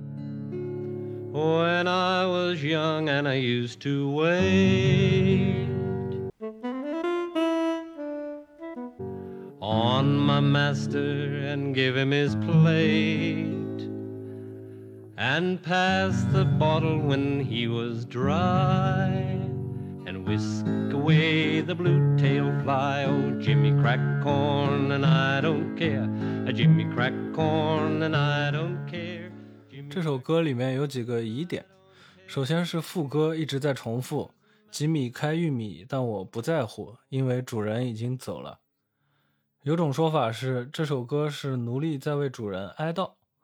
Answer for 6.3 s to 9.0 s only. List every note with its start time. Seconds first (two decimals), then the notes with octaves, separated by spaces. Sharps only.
6.41 A3
6.63 B3
6.73 C4
6.83 D4
6.93 E4
7.03 F4
7.36 E4
7.97 D4
8.60 E4
8.76 B3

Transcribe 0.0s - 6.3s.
When I was young and I used to wait